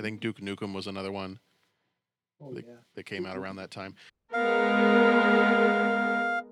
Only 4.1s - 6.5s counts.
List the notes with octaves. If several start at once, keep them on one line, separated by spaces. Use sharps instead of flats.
G#3 B3 A#4 F5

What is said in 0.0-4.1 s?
I think Duke Nukem was another one. Oh, that, yeah. that came out around that time.